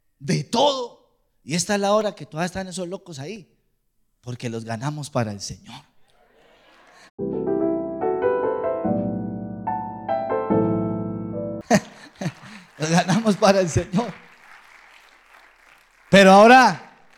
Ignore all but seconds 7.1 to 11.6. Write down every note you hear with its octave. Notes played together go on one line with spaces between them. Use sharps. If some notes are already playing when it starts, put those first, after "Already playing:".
C2 C3 E3 A3 G4 B4
F#4 A4
E4 G4
E4 G4
F#4 A4
G4 B4
A4 C5
C5 E5
B1 A2 G3 B3 D5 F#5
F#5 A5
E5 G5
A4 C5
B1 A2 E3 A3 A4 C5
B4 D5